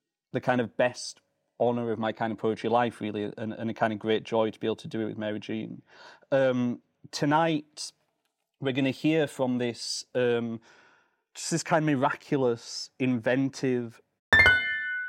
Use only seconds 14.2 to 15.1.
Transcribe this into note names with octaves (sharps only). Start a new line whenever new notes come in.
A6
C7
F#6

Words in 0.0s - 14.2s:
the kind of best honour of my kind of poetry life, really, and, and, a kind of great joy to be able to do it with Mary Jean. Um, tonight, we're going to hear from this um, just this kind of miraculous, inventive,